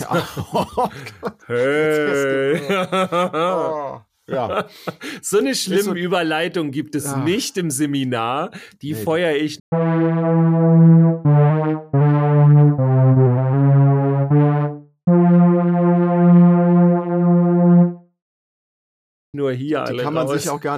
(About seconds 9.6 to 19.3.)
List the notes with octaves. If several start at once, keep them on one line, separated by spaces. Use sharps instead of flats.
E3
D3
D#3
C#3
D3
C3
C3
B2
C3
C#3
D3
F3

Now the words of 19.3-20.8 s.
nur hier die kann man raus. sich auch gar